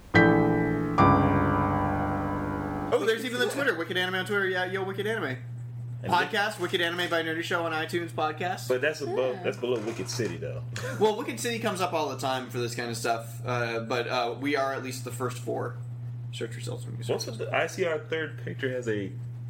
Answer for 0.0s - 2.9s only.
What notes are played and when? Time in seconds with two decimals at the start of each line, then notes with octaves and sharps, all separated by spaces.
0.14 A#1 E3 A3 G6 B6
0.98 G1 C#2 D6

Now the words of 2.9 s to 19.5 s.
Oh, there's even the Twitter, Wicked Anime on Twitter. Yeah, yo, Wicked Anime. Podcast, Wicked Anime by Nerdy Show on iTunes podcast. But that's above. That's below Wicked City, though. Well, Wicked City comes up all the time for this kind of stuff, uh, but uh, we are at least the first four search results. When you search. What's with the? I see our third picture has a.